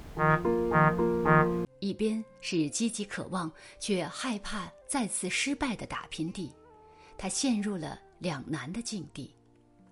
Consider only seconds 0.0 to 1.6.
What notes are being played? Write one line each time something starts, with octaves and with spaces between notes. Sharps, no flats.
D#3 F3
A#3 F4
D#3 F3
A#3 F4
D#3 F3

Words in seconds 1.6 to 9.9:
一边是积极渴望却害怕再次失败的打拼地，他陷入了两难的境地。